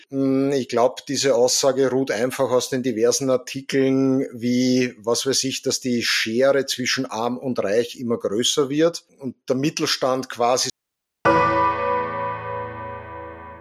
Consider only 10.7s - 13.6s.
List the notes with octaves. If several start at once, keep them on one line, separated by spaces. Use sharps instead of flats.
E2 A2 B4 C#5 D6 F#6